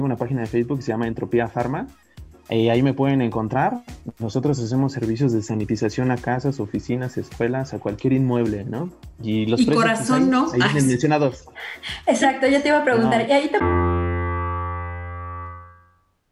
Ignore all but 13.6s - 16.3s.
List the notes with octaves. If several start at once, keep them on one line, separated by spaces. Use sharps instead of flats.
F2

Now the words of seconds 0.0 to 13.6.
una página de Facebook que se llama Entropía Pharma eh, ahí me pueden encontrar. Nosotros hacemos servicios de sanitización a casas, oficinas, escuelas, a cualquier inmueble, ¿no? Y los y corazón, ¿no? Ahí ah, mencionados. Exacto, yo te iba a preguntar, ¿y ahí te